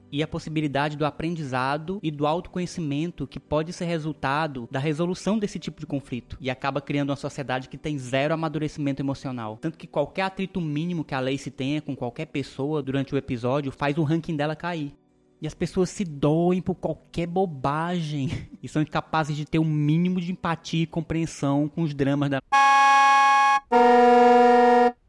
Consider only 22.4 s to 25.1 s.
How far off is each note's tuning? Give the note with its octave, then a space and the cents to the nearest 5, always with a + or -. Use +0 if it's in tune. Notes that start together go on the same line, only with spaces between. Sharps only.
G#5 +0 C#6 -20
B3 -20 A#4 +0 A#5 +0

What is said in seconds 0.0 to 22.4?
E a possibilidade do aprendizado e do autoconhecimento que pode ser resultado da resolução desse tipo de conflito. E acaba criando uma sociedade que tem zero amadurecimento emocional. Tanto que qualquer atrito mínimo que a Lacey tenha com qualquer pessoa durante o episódio faz o ranking dela cair. E as pessoas se doem por qualquer bobagem e são incapazes de ter um mínimo de empatia e compreensão com os dramas da